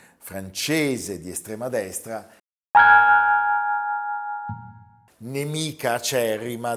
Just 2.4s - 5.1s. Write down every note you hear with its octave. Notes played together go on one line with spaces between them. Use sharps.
G#5 A#5 F6 F#6 G#6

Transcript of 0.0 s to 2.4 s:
francese di estrema destra,